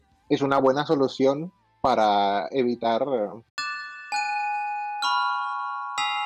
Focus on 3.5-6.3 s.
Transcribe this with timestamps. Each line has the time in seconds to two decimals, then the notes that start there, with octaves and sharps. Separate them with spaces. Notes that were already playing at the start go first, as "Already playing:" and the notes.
3.58 D6 F#6 A6 E7
4.12 G#5 F#6 D#7
5.02 B5 C#6 F6
5.98 G#5 D#6 E6 B6 C7 F7